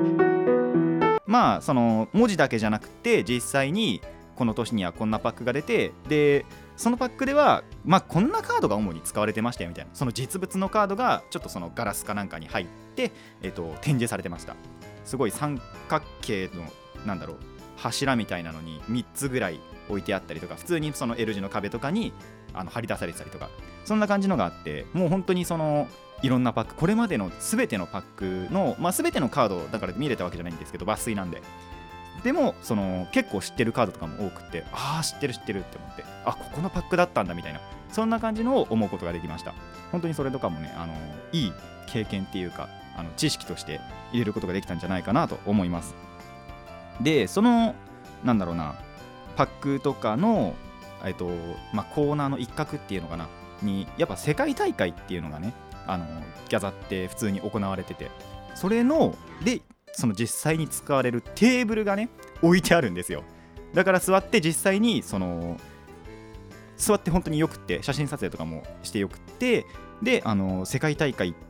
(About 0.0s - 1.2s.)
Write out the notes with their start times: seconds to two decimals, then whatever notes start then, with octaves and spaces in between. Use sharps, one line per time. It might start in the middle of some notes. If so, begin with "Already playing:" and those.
Already playing: E3 F#3
0.19 F#4
0.47 B3
0.74 E3
1.01 A4